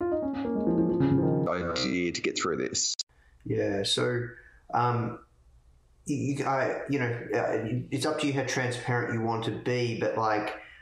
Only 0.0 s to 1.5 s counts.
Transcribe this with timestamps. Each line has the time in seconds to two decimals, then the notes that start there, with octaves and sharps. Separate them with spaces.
0.01 F4
0.11 D#4
0.22 C#4
0.33 C#4
0.45 A#3
0.55 G#3
0.67 F3
0.78 F3
0.89 F3
1.00 C#3
1.11 C#3
1.18 F3
1.23 D#3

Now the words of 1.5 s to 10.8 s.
idea to get through this. Yeah. So. Um, you, I, you know, uh, it's up to you how transparent you want to be, but like,